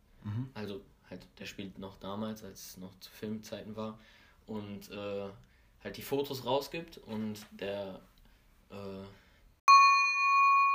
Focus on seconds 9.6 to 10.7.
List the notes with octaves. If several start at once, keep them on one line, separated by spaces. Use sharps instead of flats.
C#6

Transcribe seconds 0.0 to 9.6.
Mhm. Also halt, der spielt noch damals, als es noch zu Filmzeiten war. Und äh, halt die Fotos rausgibt und der äh,